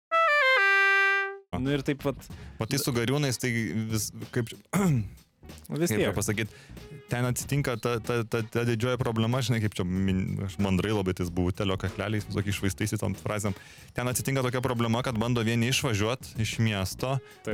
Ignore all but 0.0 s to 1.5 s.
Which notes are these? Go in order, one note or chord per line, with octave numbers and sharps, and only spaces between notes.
E5
D5
C5
G4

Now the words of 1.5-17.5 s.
Nu ir taip pat O tai su gariūnais, tai vis, kaip, vis kaip čia tiek. pasakyti, ten atsitinka ta, ta, ta, ta didžioji problema, žinai, kaip čia min- aš mandrai labai tais buvo telio kakleliais, visokiai išvaistaisi tom frazėm. Ten atsitinka tokia problema, kad bando vieni išvažiuoti iš miesto, Taip.